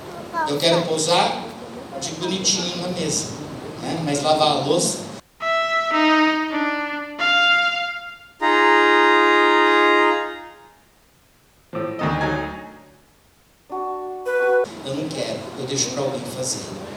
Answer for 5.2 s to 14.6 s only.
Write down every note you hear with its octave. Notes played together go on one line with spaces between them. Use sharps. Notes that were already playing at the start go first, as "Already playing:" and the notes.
E5
D#4
D4
F5
D#4 F4 G#4 A#5
A2 F3
D2 D#3 D#5
D2 F#3 D#4 G#5
D4 F#4
B4
F#4 A5 C#6